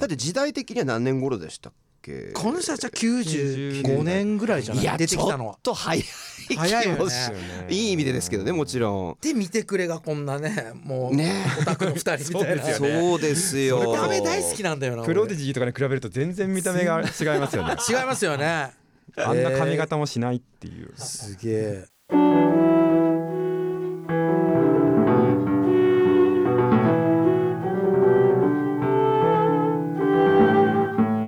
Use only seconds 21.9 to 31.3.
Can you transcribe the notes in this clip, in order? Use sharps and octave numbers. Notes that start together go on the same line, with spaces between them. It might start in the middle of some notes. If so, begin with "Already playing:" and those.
F#3 D4
E3
F#3 E4
E3
F#4
E3 E4
F#3
E3
C3
D3
D3
C3
A2
B2
A2
G2
G2
F#4
G2
B2
B2
A2
E3 E4
F#4
F#3 G4
G3
F#3
C3
B2 G4
C3
F#3
D3 G4
C3 A4
E3
E3
D3
D3 G4
E3
G2
A2
A2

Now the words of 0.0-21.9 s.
だって時代的には何年頃でしたっけ。この人たちは95年ぐらいじゃない？いや出てきたのは。ちょっ。と早い早いよね。いい意味でですけどねもちろん。で見てくれがこんなねもうね。オタクの二人みたいな。そうですよ。ねそうですよ見た目大好きなんだよなプロディ俺ジーとかに比べると全然見た目が違いますよね。違いますよねあんな髪型もしないっていう、すげえ。